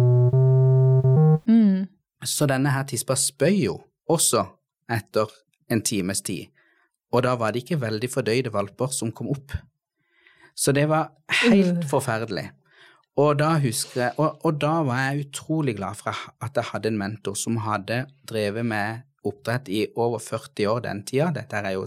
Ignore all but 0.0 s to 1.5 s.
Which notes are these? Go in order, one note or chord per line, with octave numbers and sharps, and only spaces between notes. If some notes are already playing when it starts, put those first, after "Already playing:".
Already playing: B2
C3
C3
D#3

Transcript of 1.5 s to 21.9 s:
Mm. Så denne her tispa spøy jo også etter en times tid. Og da var det ikke veldig fordøyde valper som kom opp. Så det var helt Øh. forferdelig. Og da jeg, og, og da var jeg utrolig glad for at jeg hadde en mentor som hadde drevet med oppdrett i over 40 år den tida, dette er jo